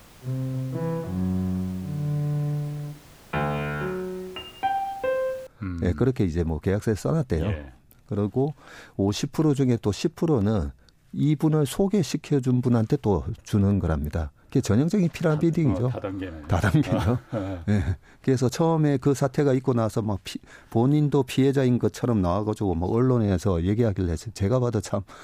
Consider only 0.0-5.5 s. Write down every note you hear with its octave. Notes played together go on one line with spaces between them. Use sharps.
C3
E3
F#2
D3
D2
F#3
F7
G5
C5